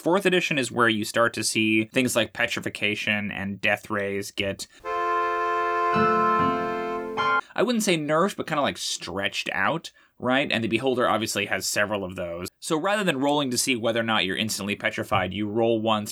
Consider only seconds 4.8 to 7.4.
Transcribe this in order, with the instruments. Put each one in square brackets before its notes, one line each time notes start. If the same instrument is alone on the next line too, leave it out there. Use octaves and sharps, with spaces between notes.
[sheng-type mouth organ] F4 A4 C5
[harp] A3 E6 F#6
C4
[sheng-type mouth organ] D5 G5 C#6 [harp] G#5 C6 F6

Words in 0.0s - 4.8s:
4th edition is where you start to see things like petrification and death rays get,